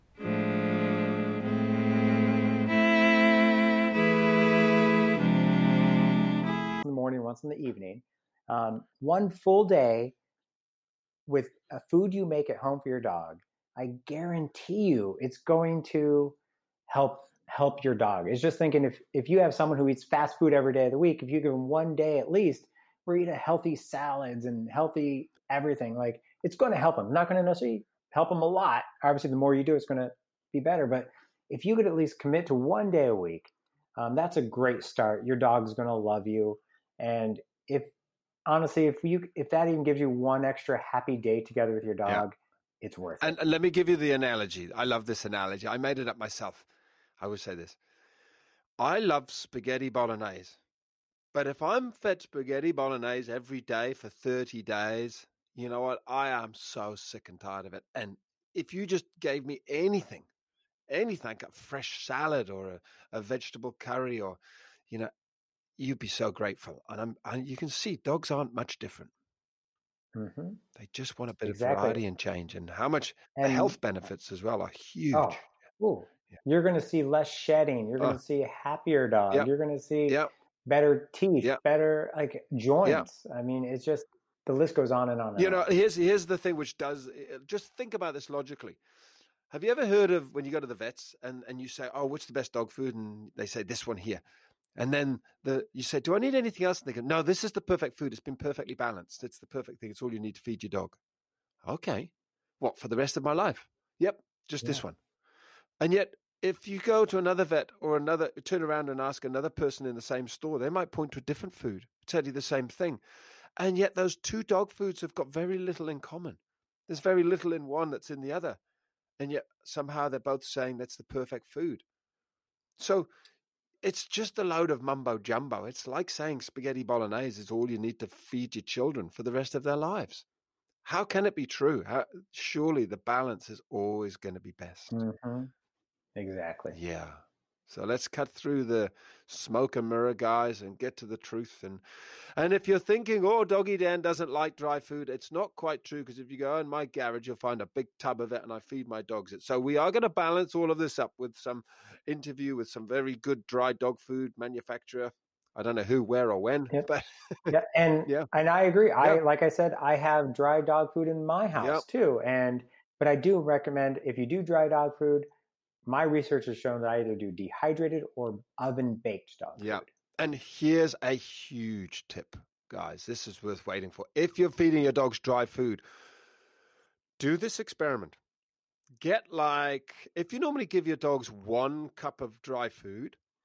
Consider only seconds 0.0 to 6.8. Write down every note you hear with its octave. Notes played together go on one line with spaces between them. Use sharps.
A2 F3 G#3 D4
A2 G#3 C4
A3 C4 E4
E3 A3 E4 G#4 B4
C3 F3 G#3 D4
A3 E4 G#4